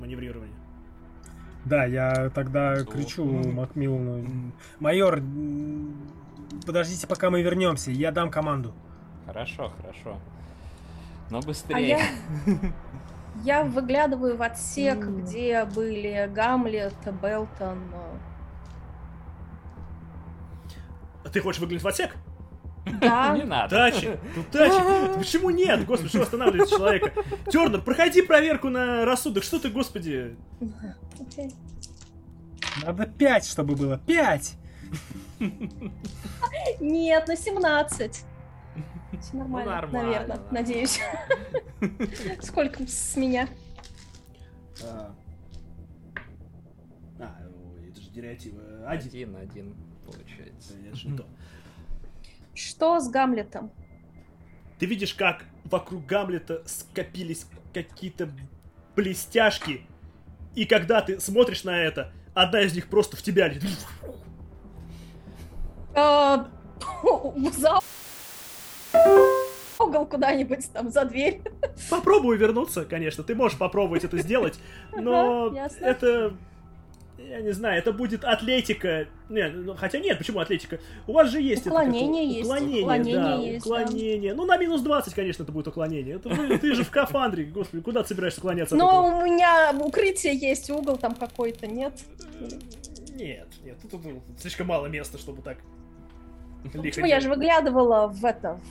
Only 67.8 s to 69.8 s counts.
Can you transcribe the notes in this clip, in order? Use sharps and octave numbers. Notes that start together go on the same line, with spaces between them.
E5
G4
C5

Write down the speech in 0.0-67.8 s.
маневрирование. Да, я тогда Что? кричу Макмиллану. Майор, подождите, пока мы вернемся, я дам команду. Хорошо, хорошо. Но А быстрее. я, я выглядываю в отсек, где были Гамлет, Белтон. э, Ты хочешь выглянуть в отсек? Да, Не надо. Тачи! Ну тачи! Почему нет? Господи, что останавливает человека? Тернер, проходи проверку на рассудок. Что ты, господи? окей. Надо пять, чтобы было. Пять! Нет, на 17. Все нормально, Ну, нормально, наверное, нормально. надеюсь. Сколько с меня? А, а, это же директива. Один. Один, один, получается. Это же не то. Что с Гамлетом? Ты видишь, как вокруг Гамлета скопились какие-то блестяшки, и когда ты смотришь на это, одна из них просто в тебя летит. За